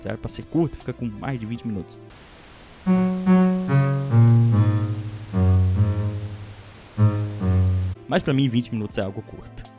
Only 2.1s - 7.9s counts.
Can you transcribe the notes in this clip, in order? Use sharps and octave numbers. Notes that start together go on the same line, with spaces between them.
F#3
F#3
C#3
A#2
G#2
F#2
G#2
G#2
F#2